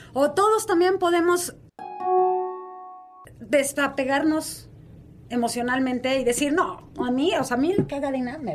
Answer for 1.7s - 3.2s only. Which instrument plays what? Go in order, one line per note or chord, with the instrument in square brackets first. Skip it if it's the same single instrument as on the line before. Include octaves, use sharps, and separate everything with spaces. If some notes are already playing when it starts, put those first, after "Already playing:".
[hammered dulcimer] G#5
F#4
A5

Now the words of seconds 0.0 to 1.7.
O todos también podemos